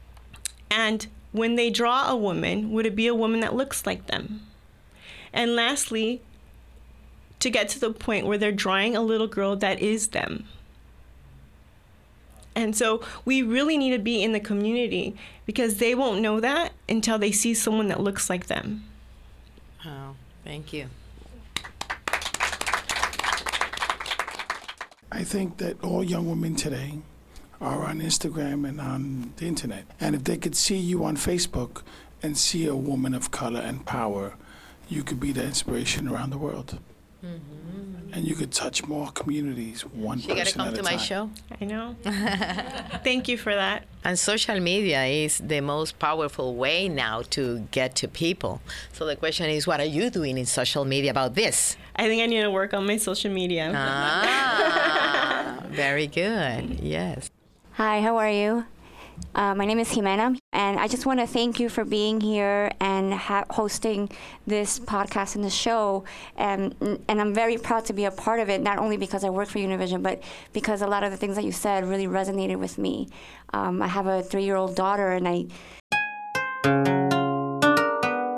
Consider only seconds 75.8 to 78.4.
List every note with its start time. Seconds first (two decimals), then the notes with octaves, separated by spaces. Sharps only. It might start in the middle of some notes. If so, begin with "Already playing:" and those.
75.92 G#5
76.35 C5
76.64 C#3
76.85 F#3
77.11 F4
77.62 D4
77.77 A#4
78.03 B3